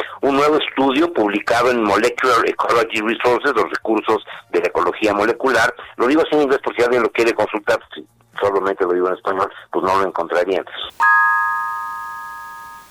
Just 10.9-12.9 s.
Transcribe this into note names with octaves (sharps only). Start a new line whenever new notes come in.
A#5 C6 D#6 G#6